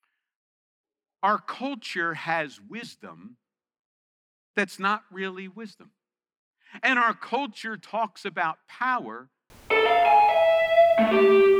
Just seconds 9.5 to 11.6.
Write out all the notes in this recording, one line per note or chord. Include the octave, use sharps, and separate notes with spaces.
A4
F5
G#5
E5
A3
G4